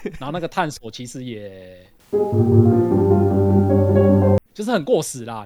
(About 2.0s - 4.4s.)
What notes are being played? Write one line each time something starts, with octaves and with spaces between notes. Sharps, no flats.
G#3 G#4
A#2
G4
A#2
F4
F3
G2 G4
G3 F4
G2 G4
G3 G4
G2 C#5
G3
C#5
G2
C5